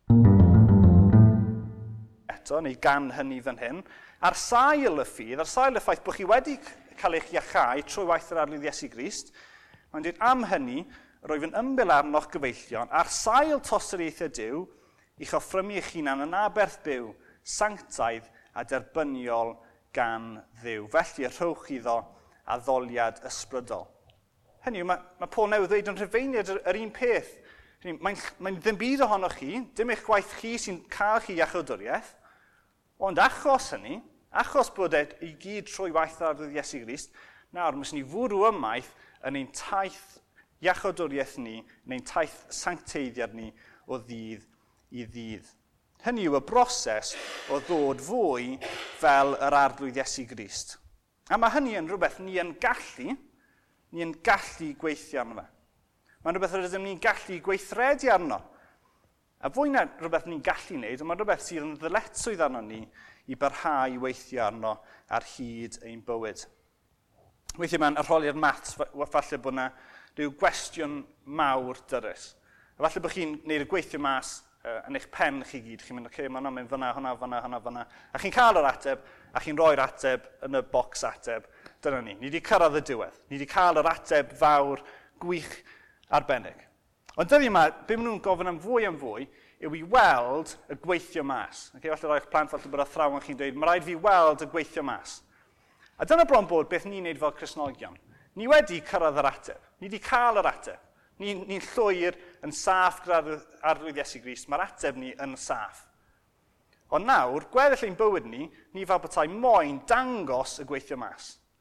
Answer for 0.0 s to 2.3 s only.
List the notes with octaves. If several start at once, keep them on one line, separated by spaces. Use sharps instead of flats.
A#2
G2
F2
A2
G2
F2
G2
A2